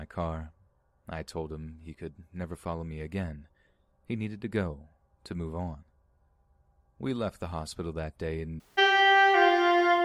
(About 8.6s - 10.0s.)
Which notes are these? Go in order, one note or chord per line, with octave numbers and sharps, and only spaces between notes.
G4
F4